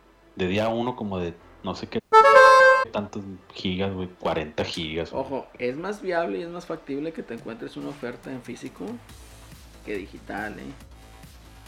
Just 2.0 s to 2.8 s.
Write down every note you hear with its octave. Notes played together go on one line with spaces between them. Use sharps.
A4
C#5
C5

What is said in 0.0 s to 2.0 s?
de día uno, como de no sé qué